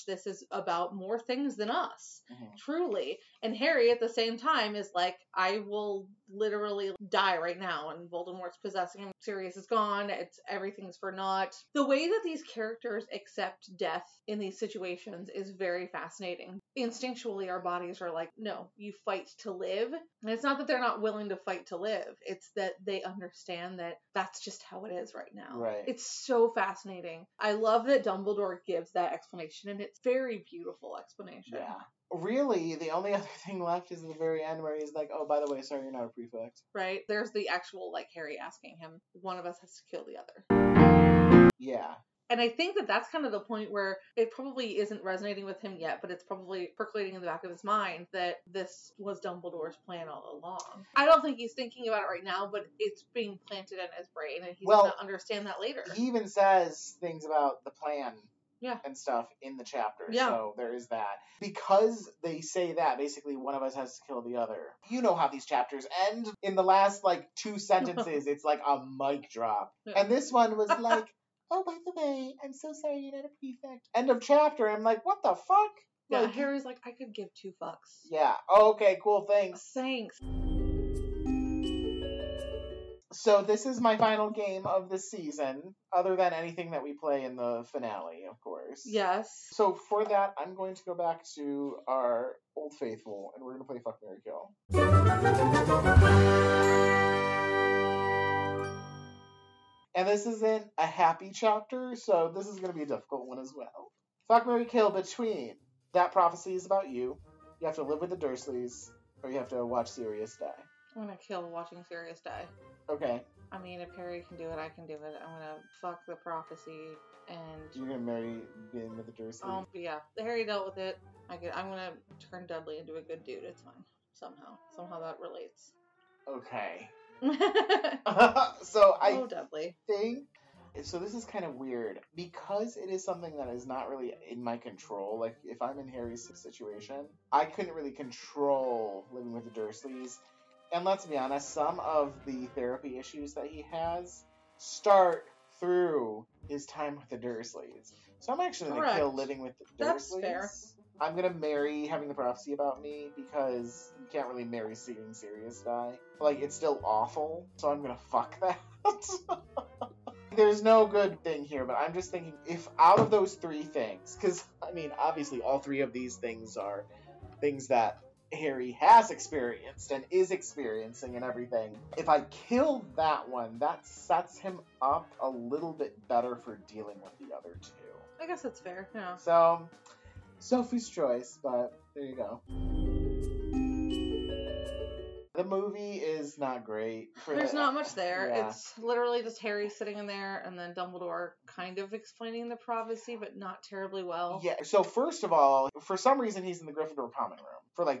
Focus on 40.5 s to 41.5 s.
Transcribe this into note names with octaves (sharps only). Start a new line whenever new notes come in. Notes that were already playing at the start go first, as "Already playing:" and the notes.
Already playing: A#2 G3 D4 G4 A#4
F2 D#3 A#3
A#2 F3 C4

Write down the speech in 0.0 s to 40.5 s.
This is about more things than us Mhm. truly. And Harry at the same time is like, I will literally die right now, and Voldemort's possessing him. Sirius is gone. It's everything's for naught. The way that these characters accept death in these situations is very fascinating. Instinctually, our bodies are like, no, you fight to live. And it's not that they're not willing to fight to live. It's that they understand that that's just how it is right now. Right. It's so fascinating. I love that Dumbledore gives that explanation, and it's very beautiful explanation. Yeah. Really, the only other thing left is the very end where he's like, "Oh, by the way, sorry, you're not a prefect." right? There's the actual like Harry asking him, one of us has to kill the other.